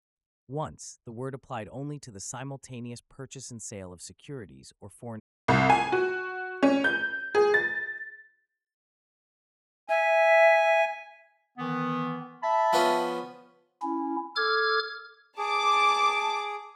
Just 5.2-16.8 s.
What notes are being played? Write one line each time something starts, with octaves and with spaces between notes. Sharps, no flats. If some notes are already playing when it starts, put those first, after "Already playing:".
C2
G#5
F#4
C#4
G6
G#4
A6
E5 G#5
D#3 E3 B3
E5 A5 B5
F3 B3 C#4
C#4 E4
A4 D6 F6 G#6
G#4 A5 D6